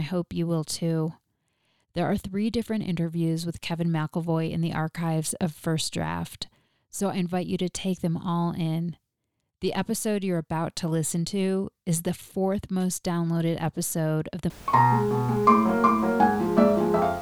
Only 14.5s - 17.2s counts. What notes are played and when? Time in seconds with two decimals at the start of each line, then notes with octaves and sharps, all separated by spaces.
14.68 C#6
14.73 B2 A#5 C6
14.92 G#3
15.11 B2
15.29 G#3
15.47 A2 C6 D6
15.65 F#3 A#3
15.84 A2 C6 D6
16.02 F#3 A#3
16.20 G#2 F#5 G#5
16.39 F3 G#3
16.57 G#2 D5 E5
16.76 F3 G#3
16.94 F2 E5
17.02 F5